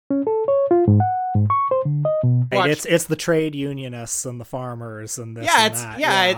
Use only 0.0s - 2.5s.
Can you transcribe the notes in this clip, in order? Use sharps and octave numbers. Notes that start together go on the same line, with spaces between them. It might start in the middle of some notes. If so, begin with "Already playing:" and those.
C#4
A4
C#5
F4
G#2
F#5
G#2
C#6
C5
D3
D#5
B2